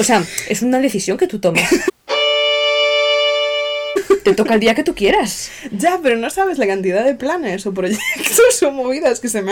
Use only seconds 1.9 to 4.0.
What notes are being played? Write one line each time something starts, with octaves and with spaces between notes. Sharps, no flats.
A4 D5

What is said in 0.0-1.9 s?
O sea, es una decisión que tú tomas.